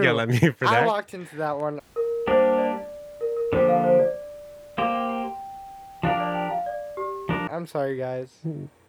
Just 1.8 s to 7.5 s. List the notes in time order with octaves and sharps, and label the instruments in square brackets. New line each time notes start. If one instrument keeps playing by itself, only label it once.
[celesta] A#4
[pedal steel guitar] G3 A#3 D4 G4 [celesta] C5
[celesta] D5
A#4
A#4
[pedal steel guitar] D3 F3 A#3 G4 [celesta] C5
[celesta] F5
C5
D5
[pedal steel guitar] A#3 G4 C5 [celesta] F5
[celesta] G5
G5
[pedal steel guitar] F3 D4 G4 A#4 [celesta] F5
[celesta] D5
G5
F5
D5
G4
[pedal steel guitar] F3 D4 A#4